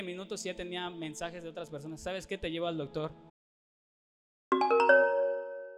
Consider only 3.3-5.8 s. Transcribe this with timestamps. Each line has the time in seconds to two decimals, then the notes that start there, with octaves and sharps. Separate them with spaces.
4.52 F#4
4.61 G#5
4.71 A#4
4.80 A#5
4.89 C#5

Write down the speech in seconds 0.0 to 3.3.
minutos y ya tenía mensajes de otras personas. ¿Sabes qué? Te llevo al doctor.